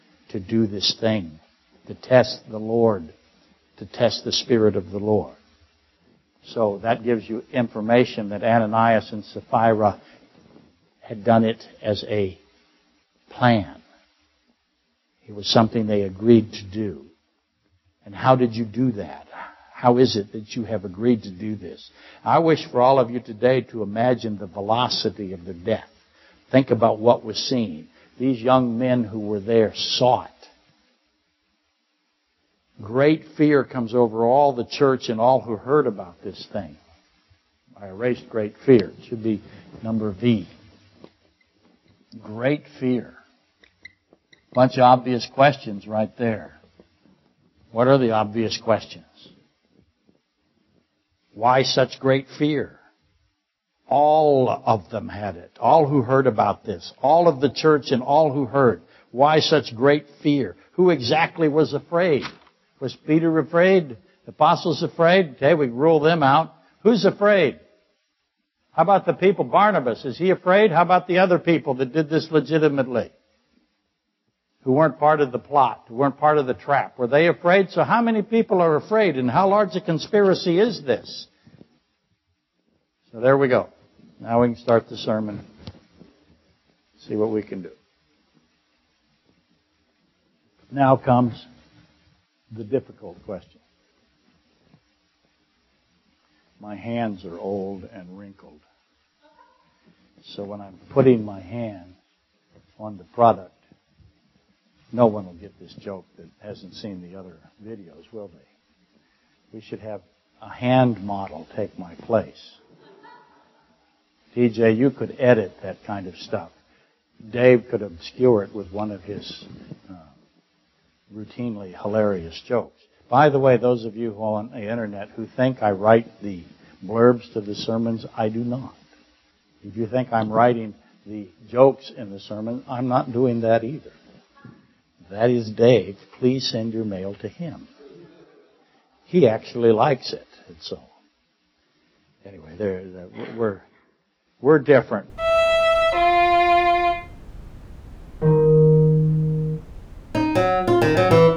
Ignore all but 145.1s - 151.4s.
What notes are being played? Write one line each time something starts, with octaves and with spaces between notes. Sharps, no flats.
E5
F4
D#3 C4 D#4
D#4
F#3
F4
D#3
F#3
E3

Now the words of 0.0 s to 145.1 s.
to do this thing, to test the Lord, to test the Spirit of the Lord? So that gives you information that Ananias and Sapphira had done it as a plan. It was something they agreed to do. And how did you do that? How is it that you have agreed to do this? I wish for all of you today to imagine the velocity of the death. Think about what was seen. These young men who were there saw it. Great fear comes over all the church and all who heard about this thing. I erased great fear. It should be number V. Great fear. Bunch of obvious questions right there. What are the obvious questions? Why such great fear? All of them had it. All who heard about this. All of the church and all who heard. Why such great fear? Who exactly was afraid? Was Peter afraid? The apostles afraid? Okay, we rule them out. Who's afraid? How about the people? Barnabas, is he afraid? How about the other people that did this legitimately? Who weren't part of the plot, who weren't part of the trap. Were they afraid? So how many people are afraid and how large a conspiracy is this? So there we go. Now we can start the sermon. See what we can do. Now comes the difficult question. My hands are old and wrinkled. So when I'm putting my hand on the product, no one will get this joke that hasn't seen the other videos, will they? We should have a hand model take my place. TJ, you could edit that kind of stuff. Dave could obscure it with one of his uh, routinely hilarious jokes. By the way, those of you who are on the internet who think I write the blurbs to the sermons, I do not. If you think I'm writing the jokes in the sermon, I'm not doing that either. That is Dave. Please send your mail to him. He actually likes it, and so. Anyway, there, we're we're different.